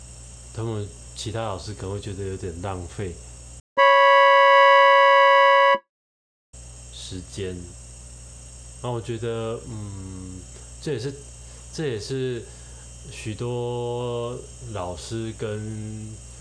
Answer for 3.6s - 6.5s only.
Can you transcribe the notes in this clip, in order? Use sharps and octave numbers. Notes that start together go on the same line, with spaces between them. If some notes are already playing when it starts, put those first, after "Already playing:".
C#5 B5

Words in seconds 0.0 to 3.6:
他们其他老师可能会觉得有点浪费